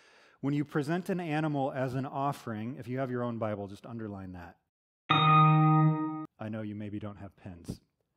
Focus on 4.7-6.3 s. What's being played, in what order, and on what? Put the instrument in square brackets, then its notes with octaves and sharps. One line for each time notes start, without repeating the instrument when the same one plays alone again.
[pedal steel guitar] D#3 D#6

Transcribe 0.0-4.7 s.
When you present an animal as an offering, if you have your own Bible, just underline that.